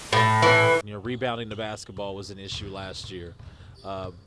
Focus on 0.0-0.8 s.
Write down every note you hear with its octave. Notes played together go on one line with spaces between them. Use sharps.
A2
E3